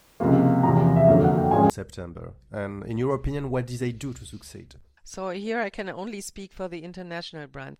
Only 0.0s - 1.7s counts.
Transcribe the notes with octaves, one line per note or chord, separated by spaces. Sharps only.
C#2 C3 F3 A#3
E2 C3 F3 A#5
E5
F2 D3 F#3 A#3 F5
F#5
G5
A#2 F3 G#3 C#4 G#5